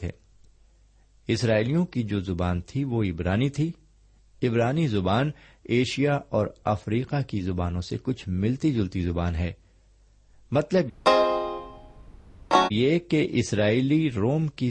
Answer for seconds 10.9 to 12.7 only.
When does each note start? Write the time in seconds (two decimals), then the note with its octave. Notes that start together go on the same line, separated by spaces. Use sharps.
11.06 C4 F4 G#4 C5 D#5
12.51 F#3 A3 C#4 F#4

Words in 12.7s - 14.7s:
یہ کہ اسرائیلی روم کی